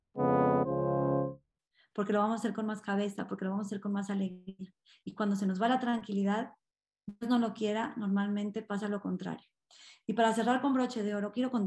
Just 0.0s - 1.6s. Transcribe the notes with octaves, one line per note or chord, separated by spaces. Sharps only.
F2 C#3 G#3 B3
C#2 C#3 F3 C5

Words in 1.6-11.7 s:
porque lo vamos a hacer con más cabeza, porque lo vamos a hacer con más alegría. Y cuando se nos va la tranquilidad, no lo quiera, normalmente pasa lo contrario. Y para cerrar con broche de oro, quiero,